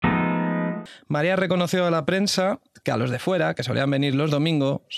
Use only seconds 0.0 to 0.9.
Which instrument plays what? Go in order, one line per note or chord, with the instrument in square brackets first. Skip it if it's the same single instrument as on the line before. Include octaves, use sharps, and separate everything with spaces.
[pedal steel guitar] F3 G#3 A3 B3 D#4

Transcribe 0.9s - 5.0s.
María reconoció a la prensa que a los de fuera, que solían venir los domingos,